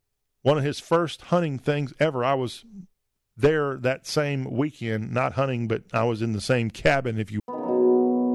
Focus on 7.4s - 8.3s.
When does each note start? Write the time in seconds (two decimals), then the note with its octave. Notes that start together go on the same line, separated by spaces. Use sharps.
7.48 B3
7.53 D#3
7.58 C#3
7.63 F#3
7.68 B2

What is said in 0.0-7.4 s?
one of his first hunting things ever, I was there that same weekend, not hunting, but I was in the same cabin, if you